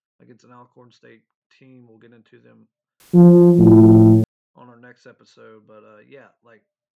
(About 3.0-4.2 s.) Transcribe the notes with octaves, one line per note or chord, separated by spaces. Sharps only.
F3
A2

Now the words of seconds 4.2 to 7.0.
on our next episode. But uh, yeah, like